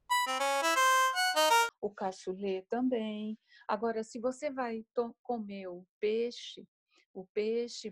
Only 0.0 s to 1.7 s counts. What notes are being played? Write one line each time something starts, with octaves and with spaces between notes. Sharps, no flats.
B5
C4
C#4
E4
C5
F#5
D#4
A#4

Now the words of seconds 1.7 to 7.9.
o cassoulet também. Agora, se você vai comer o peixe, o peixe,